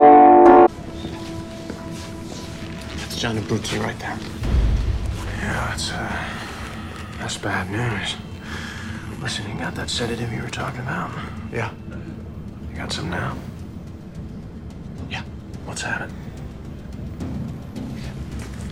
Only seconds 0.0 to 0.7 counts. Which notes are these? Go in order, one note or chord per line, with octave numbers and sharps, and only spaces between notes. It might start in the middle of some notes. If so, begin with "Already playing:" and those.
Already playing: A3 B3 D4 F4 F#5
A#3 C#4 F4 F5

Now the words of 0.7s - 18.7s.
That's Johnny Bruzzi right there. Yeah, that's uh, that's bad news. Listen, you got that sedative you were talking about? Yeah. You got some now? Let's have it.